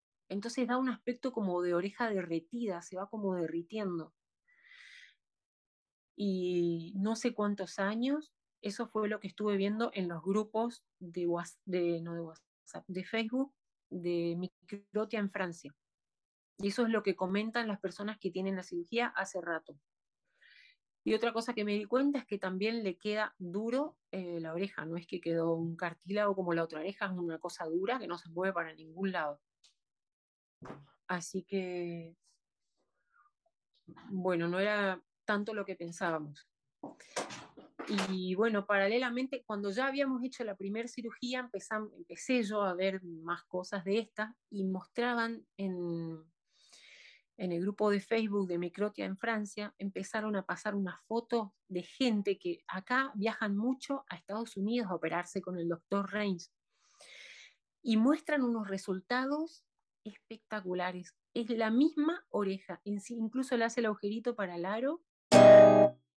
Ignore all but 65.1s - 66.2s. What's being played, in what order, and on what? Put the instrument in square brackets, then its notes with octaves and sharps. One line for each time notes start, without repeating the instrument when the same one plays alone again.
[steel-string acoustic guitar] B2 G3 D#4 G#4 E5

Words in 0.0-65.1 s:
Entonces da un aspecto como de oreja derretida, se va como derritiendo. Y no sé cuántos años, eso fue lo que estuve viendo en los grupos de WhatsApp, de Facebook, de microtia en Francia. Y eso es lo que comentan las personas que tienen la cirugía hace rato. Y otra cosa que me di cuenta es que también le queda duro eh, la oreja, no es que quedó un cartílago como la otra oreja, es una cosa dura que no se mueve para ningún lado. Así que, bueno, no era tanto lo que pensábamos. Y bueno, paralelamente, cuando ya habíamos hecho la primera cirugía, empecé yo a ver más cosas de estas y mostraban en, en el grupo de Facebook de Microtia en Francia, empezaron a pasar unas fotos de gente que acá viajan mucho a Estados Unidos a operarse con el doctor Reigns y muestran unos resultados espectaculares. Es la misma oreja, incluso le hace el agujerito para el aro,